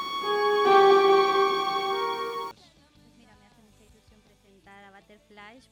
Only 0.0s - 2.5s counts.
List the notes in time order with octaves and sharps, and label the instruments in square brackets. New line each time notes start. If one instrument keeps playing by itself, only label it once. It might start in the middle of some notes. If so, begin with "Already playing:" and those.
Already playing: [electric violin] C#6
[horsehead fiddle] G#4
G4
G4
G4
A#4